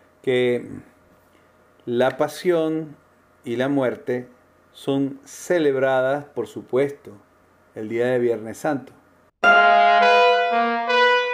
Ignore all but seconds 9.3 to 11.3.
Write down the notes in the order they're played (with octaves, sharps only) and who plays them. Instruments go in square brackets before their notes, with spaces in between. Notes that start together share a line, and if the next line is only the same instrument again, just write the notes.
[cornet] G#3 [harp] F5
[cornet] B4
A#3
B4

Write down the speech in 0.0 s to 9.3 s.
que la pasión y la muerte son celebradas, por supuesto, el día de Viernes Santo.